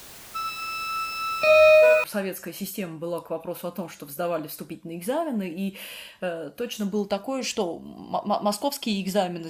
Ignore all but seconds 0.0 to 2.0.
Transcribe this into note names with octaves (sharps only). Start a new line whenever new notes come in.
E6
D#5
B4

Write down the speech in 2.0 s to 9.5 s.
советская система была к вопросу о том, что сдавали вступительные экзамены, и э, точно было такое, что московские экзамены